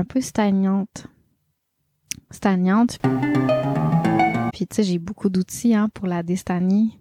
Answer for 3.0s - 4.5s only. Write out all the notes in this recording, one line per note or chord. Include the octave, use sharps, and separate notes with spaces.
C3
D4
C3
D#5
C#3
D#2
E3
A2
F#5
A#2